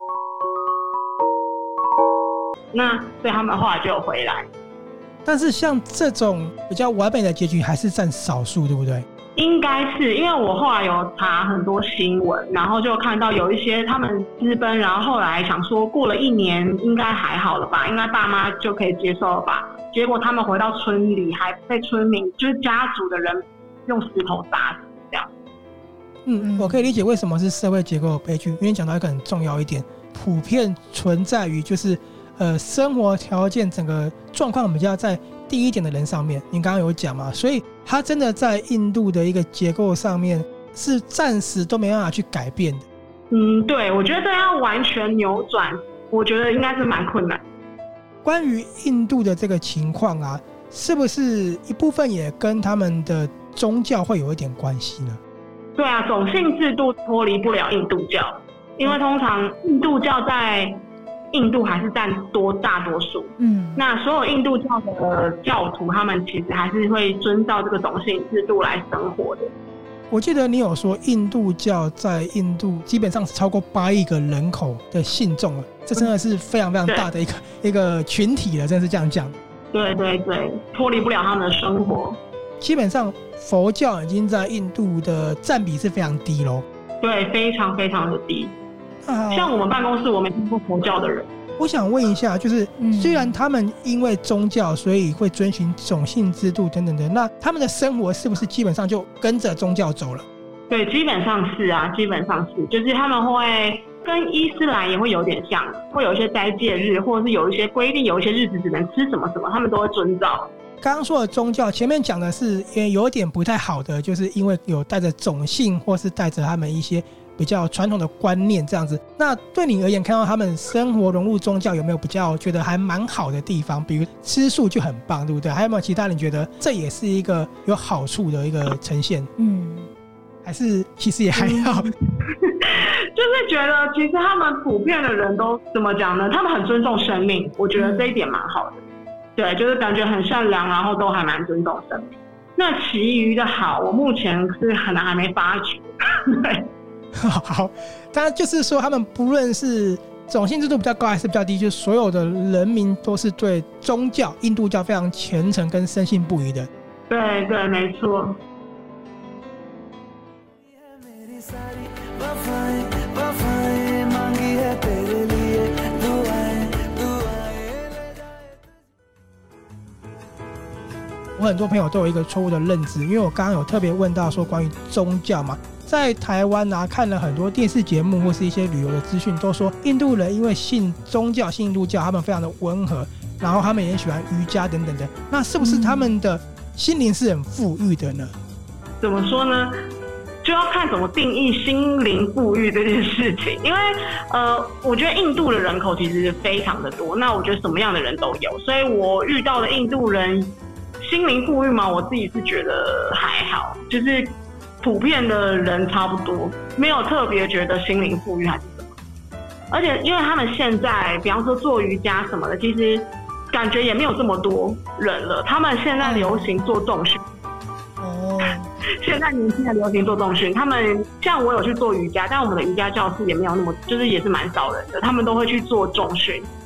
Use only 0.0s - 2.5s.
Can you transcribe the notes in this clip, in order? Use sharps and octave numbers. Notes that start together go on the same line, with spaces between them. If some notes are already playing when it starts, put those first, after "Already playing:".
Already playing: F#4 C#5 G#5 A#5
C#6
B5
F#4 C#5 C#6
D#6
C#6
B5
E4 A#4 C#5 A#5
C#6
B5
A#5
E4 A#4 C#5 G#5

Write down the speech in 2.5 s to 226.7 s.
那所以他们后来就回来。但是像这种比较完美的结局还是占少数，对不对？应该是，因为我后来有查很多新闻，然后就看到有一些他们私奔，然后后来想说过了一年应该还好了吧，应该爸妈就可以接受了吧。结果他们回到村里，还被村民就是家族的人用石头砸死，这样。嗯嗯，我可以理解为什么是社会结构悲剧，因为讲到一个很重要一点。普遍存在于就是，呃，生活条件整个状况比较在低一点的人上面。你刚刚有讲嘛，所以他真的在印度的一个结构上面是暂时都没办法去改变的。嗯，对，我觉得要完全扭转，我觉得应该是蛮困难。关于印度的这个情况啊，是不是一部分也跟他们的宗教会有一点关系呢？对啊，种姓制度脱离不了印度教。因为通常印度教在印度还是占多大多数，嗯，那所有印度教的教徒，他们其实还是会遵照这个种姓制度来生活的。我记得你有说，印度教在印度基本上是超过八亿个人口的信众了，这真的是非常非常大的一个一个群体了，真的是这样讲。对对对，脱离不了他们的生活。基本上佛教已经在印度的占比是非常低喽。对，非常非常的低。啊，像我们办公室，我没听过佛教的人。我想问一下，就是虽然他们因为宗教，所以会遵循种姓制度等等的，那他们的生活是不是基本上就跟着宗教走了？对，基本上是啊，基本上是，就是他们会跟伊斯兰也会有点像，会有一些斋戒日，或者是有一些规定，有一些日子只能吃什么什么，他们都会遵照。刚刚说的宗教，前面讲的是也有点不太好的，就是因为有带着种姓，或是带着他们一些。比较传统的观念这样子，那对你而言，看到他们生活融入宗教，有没有比较觉得还蛮好的地方？比如吃素就很棒，对不对？还有没有其他人觉得这也是一个有好处的一个呈现？嗯，还是其实也还好，就是觉得其实他们普遍的人都怎么讲呢？他们很尊重生命，我觉得这一点蛮好的。对，就是感觉很善良，然后都还蛮尊重生命。那其余的好，我目前是可能还没发觉。对。好，当然就是说，他们不论是种姓制度比较高还是比较低，就是所有的人民都是对宗教印度教非常虔诚跟深信不疑的。对对，没错。我很多朋友都有一个错误的认知，因为我刚刚有特别问到说关于宗教嘛。在台湾啊，看了很多电视节目或是一些旅游的资讯，都说印度人因为信宗教、信印度教，他们非常的温和，然后他们也喜欢瑜伽等等的。那是不是他们的心灵是很富裕的呢？怎么说呢？就要看怎么定义心灵富裕这件事情。因为呃，我觉得印度的人口其实是非常的多，那我觉得什么样的人都有，所以我遇到的印度人心灵富裕吗？我自己是觉得还好，就是。普遍的人差不多，没有特别觉得心灵富裕还是什么。而且，因为他们现在，比方说做瑜伽什么的，其实感觉也没有这么多人了。他们现在流行做重训。哦。现在年轻人流行做重训，他们像我有去做瑜伽，但我们的瑜伽教室也没有那么，就是也是蛮少人的。他们都会去做重训。